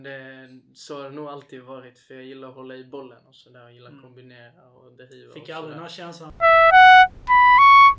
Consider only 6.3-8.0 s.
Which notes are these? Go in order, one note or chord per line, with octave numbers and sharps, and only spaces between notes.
E5
F#5
B5
C#6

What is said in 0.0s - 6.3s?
det, så har det nog alltid varit. För jag gillar att hålla i bollen och sådär. Jag gillar att mm. kombinera och driva. Fick aldrig den här känslan